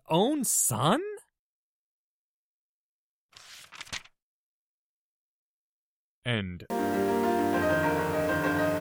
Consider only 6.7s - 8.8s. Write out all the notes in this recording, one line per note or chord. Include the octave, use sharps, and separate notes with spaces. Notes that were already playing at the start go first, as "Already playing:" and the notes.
Already playing: G3 A#3 F4 C5
G2
G3
A#3
F4
G2
F2 C5
D#5
D#3 C5
G1 A#4
G1
F2 D#5
D#3 C5
G1 C5
D#5